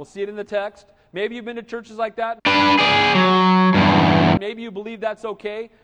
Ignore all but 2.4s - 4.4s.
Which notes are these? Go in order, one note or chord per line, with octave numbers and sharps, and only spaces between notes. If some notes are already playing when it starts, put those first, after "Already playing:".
D4 B4
G#4 D5
F#3
E2 G2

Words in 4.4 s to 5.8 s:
Maybe you believe that's okay.